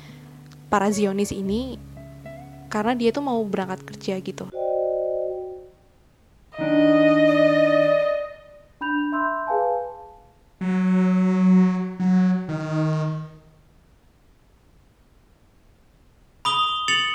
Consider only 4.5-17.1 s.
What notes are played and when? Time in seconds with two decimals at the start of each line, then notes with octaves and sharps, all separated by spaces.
4.52 F#4 C5 D5 D#5 G5
6.59 D#3 D4 D#5
7.28 D5
8.81 D4 B5 G6 F7
9.12 E5 B5 C6 E6 G6
9.47 G#4 B4 F5 G#5 A5
10.61 F#3
12.00 F#3
12.49 D#3
16.45 B5 D#6 G7
16.88 A6 C#7 F7 F#7